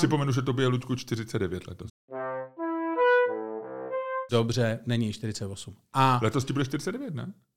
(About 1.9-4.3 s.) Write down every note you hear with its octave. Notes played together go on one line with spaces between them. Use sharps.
C3
E4
B4
A2
C2
C5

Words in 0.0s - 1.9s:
Připomenu, že tobě je Ludku 49 letos.